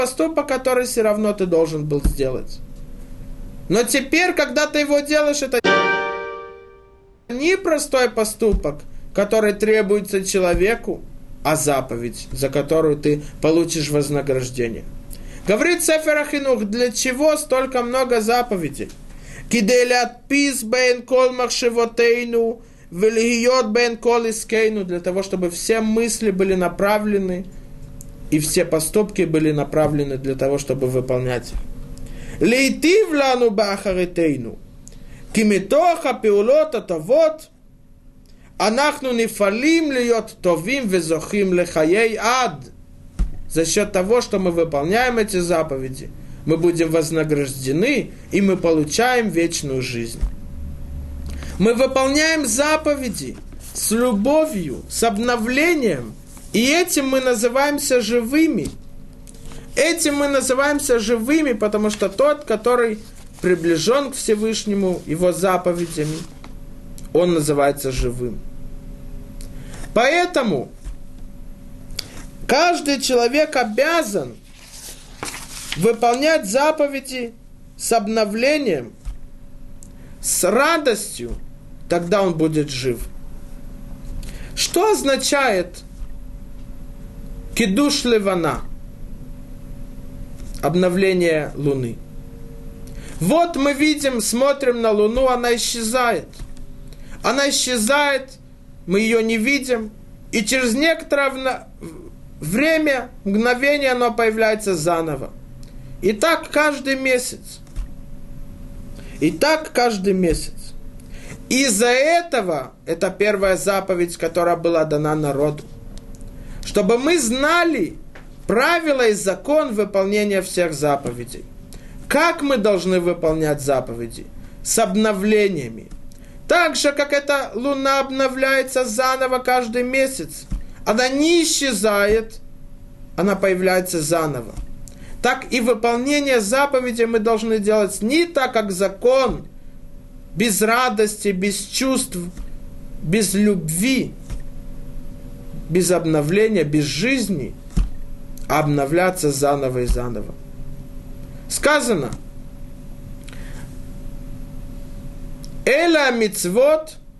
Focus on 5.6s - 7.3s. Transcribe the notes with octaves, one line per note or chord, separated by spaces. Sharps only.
G4 A#4 D5 G5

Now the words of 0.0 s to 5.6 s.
поступок, который все равно ты должен был сделать. Но теперь, когда ты его делаешь, это